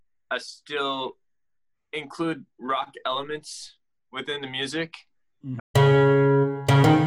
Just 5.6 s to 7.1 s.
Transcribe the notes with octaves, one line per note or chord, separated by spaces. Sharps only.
C#3
C#3
D#3